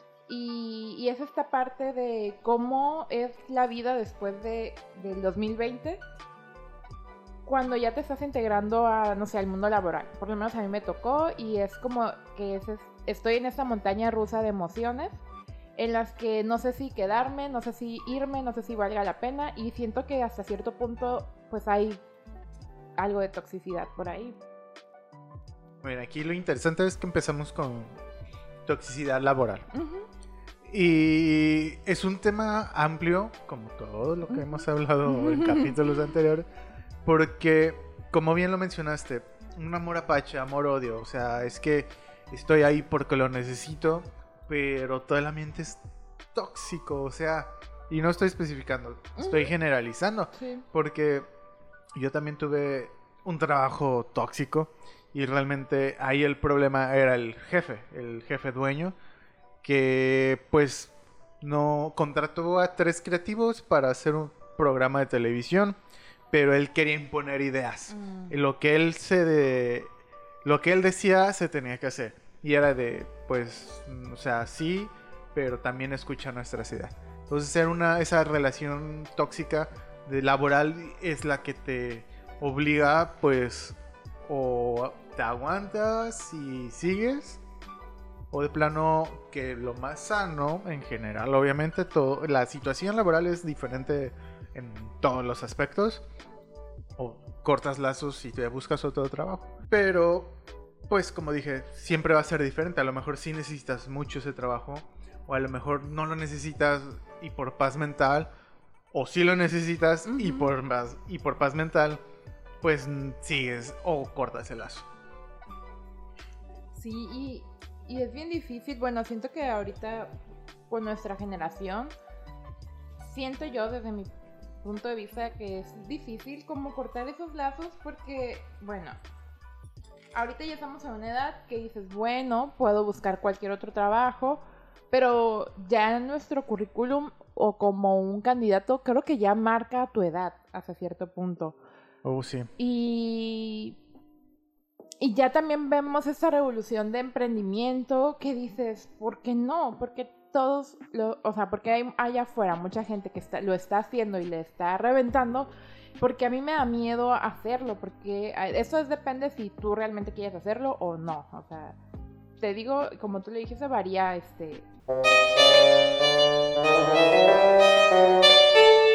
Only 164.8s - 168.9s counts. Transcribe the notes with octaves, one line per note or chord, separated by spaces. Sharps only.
C3
D#5
C#3 D5
D3 D5
D3
D#3 D#5
E3
D3
D#3
E3 E5
F#3
G3
D#5
F#3
F#3
D5
A4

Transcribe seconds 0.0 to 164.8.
Y, es esta parte de cómo es la vida después de, del 2020 cuando ya te estás integrando a, no sé, al mundo laboral. Por lo menos a mí me tocó y es como que estoy en esta montaña rusa de emociones en las que no sé si quedarme, no sé si irme, no sé si valga la pena y siento que hasta cierto punto pues hay algo de toxicidad por ahí. Bueno, aquí lo interesante es que empezamos con toxicidad laboral. Y es un tema amplio, como todo lo que hemos hablado en capítulos anteriores, porque, como bien lo mencionaste, un amor apache, amor-odio, o sea, es que estoy ahí porque lo necesito, pero todo el ambiente es tóxico, o sea, y no estoy especificando, estoy generalizando, porque yo también tuve un trabajo tóxico y realmente ahí el problema era el jefe, el jefe dueño, que pues no contrató a tres creativos para hacer un programa de televisión, pero él quería imponer ideas. Mm. Lo que él se de, lo que él decía se tenía que hacer y era de pues o sea, sí, pero también escucha nuestras ideas. Entonces era una esa relación tóxica de laboral es la que te obliga pues o te aguantas y sigues o de plano que lo más sano en general, obviamente todo, la situación laboral es diferente en todos los aspectos, o cortas lazos y te buscas otro trabajo, pero pues como dije, siempre va a ser diferente, a lo mejor sí necesitas mucho ese trabajo, o a lo mejor no lo necesitas y por paz mental, o sí lo necesitas y, por, y por paz mental, pues sigues o cortas el lazo. Sí, y es bien difícil, bueno, siento que ahorita con nuestra generación, siento yo desde mi punto de vista que es difícil como cortar esos lazos porque, bueno, ahorita ya estamos en una edad que dices, bueno, puedo buscar cualquier otro trabajo, pero ya en nuestro currículum o como un candidato creo que ya marca tu edad hasta cierto punto. Oh, sí. Y y ya también vemos esa revolución de emprendimiento que dices, ¿por qué no? Porque todos, lo, o sea, porque hay allá afuera mucha gente que está, lo está haciendo y le está reventando, porque a mí me da miedo hacerlo, porque eso es, depende si tú realmente quieres hacerlo o no. O sea, te digo, como tú le dijiste, varía este,